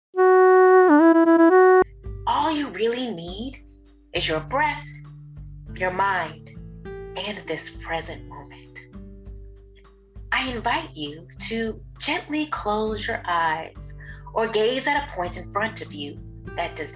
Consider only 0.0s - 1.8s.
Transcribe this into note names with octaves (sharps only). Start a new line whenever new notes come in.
F#4
D4
E4
E4
E4
E4
F#4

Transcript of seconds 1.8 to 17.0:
All you really need is your breath your mind, and this present moment. I invite you to gently close your eyes or gaze at a point in front of you that does